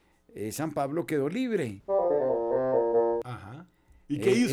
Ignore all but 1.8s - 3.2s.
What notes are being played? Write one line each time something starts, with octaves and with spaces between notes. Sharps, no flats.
G3
F3
D3
C3
A#2
C3
A#2
A#2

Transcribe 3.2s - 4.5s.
Ajá. ¿Y qué eh, hizo?